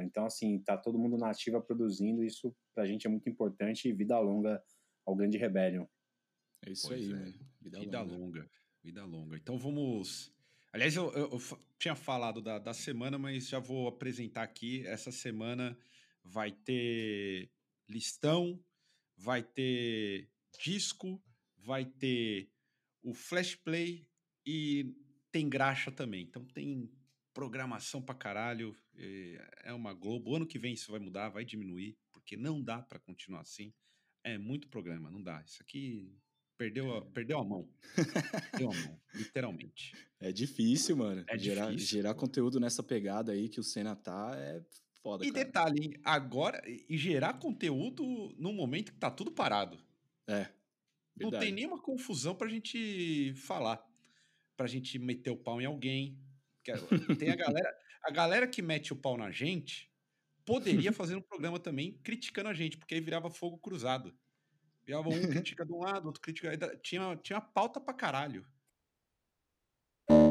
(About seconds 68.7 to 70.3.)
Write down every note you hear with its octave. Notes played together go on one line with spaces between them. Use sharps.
D#2 D5